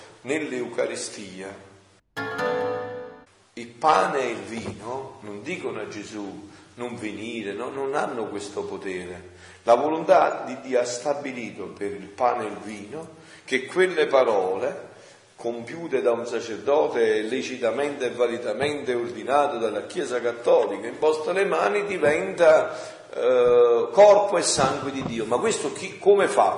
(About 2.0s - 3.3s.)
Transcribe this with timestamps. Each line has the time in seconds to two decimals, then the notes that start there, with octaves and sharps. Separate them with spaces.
2.17 A2 C#4 F4
2.31 F3
2.38 B3 D4
2.46 A3
2.61 A2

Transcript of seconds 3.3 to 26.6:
il pane e il vino non dicono a Gesù non venire, no? non hanno questo potere. La volontà di Dio ha stabilito per il pane e il vino che quelle parole compiute da un sacerdote lecitamente e validamente ordinato dalla Chiesa Cattolica, imposto alle mani, diventa eh, corpo e sangue di Dio. Ma questo chi, come fa?